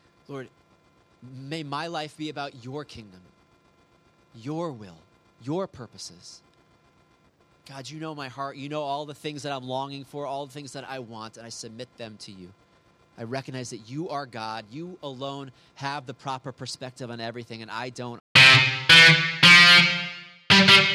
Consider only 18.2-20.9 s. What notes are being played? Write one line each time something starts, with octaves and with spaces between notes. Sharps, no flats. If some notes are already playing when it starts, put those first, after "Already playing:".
C3
E3
F3
G3
G3